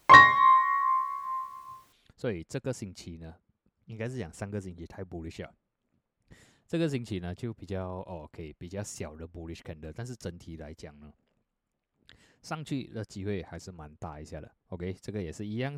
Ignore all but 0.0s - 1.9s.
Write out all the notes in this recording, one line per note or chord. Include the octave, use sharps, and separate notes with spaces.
C6 C#6 A#6